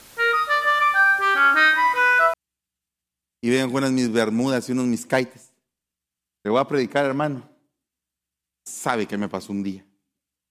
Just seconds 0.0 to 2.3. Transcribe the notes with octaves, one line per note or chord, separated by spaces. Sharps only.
A#4
D#6
D5
D5
D6
G5
G4
C#4
D#4
B5
B4
E5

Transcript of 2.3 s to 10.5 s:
Y vengo con unas mis bermudas y unos mis kites. Le voy a predicar, hermano sabe que me pasó un día.